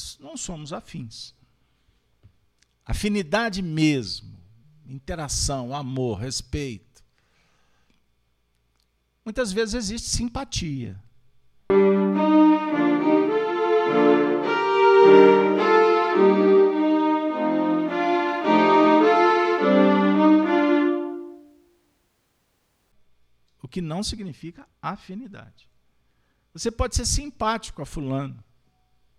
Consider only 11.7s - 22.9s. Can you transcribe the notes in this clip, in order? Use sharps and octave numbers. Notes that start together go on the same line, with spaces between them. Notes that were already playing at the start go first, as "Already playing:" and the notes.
Already playing: G3 D4
D#4
D3 F3 A#3 D4 F4
D#4 G4
F4 A4
D3 F3 A#3 D4
G4 A#4
D#3 G3 D4
F4 A4
G3 A#3 D4 D#4 G4
D#4
F3 A3 C4 D#4
D4 F4
F3 A3 D4 D#4 G4
F4 A4
G3 C4 D4
D#4
D4 F4